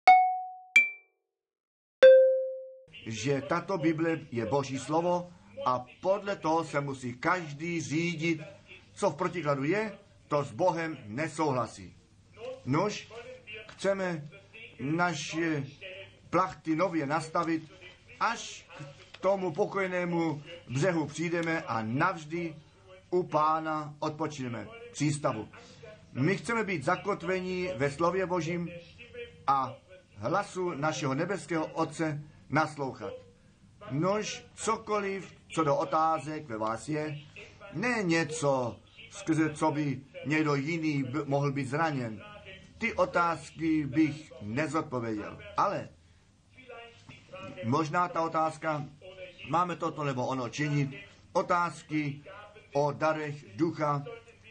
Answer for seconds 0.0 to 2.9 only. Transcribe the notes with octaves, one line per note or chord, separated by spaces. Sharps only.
F#5
D7
C5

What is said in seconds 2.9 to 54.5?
že tato Bible je Boží slovo a podle toho se musí každý řídit, co v protikladu je, to s Bohem nesouhlasí. Nož, chceme naše plachty nově nastavit, až k tomu pokojnému břehu přijdeme a navždy u pána odpočineme přístavu. My chceme být zakotvení ve slově Božím a hlasu našeho nebeského Otce naslouchat. Nož cokoliv, co do otázek ve vás je, ne něco, skrze co by někdo jiný b- mohl být zraněn. Ty otázky bych nezodpověděl. Ale možná ta otázka, máme toto nebo ono činit, otázky o darech ducha,